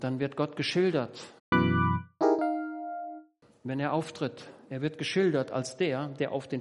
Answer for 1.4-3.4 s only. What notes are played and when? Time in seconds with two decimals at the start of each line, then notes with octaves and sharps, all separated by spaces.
1.52 F#2 B2 E3 B5 D6 F#6
2.21 D#4 E4 G4 G#4 A#4
2.39 D#4 F5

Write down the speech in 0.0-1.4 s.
dann wird Gott geschildert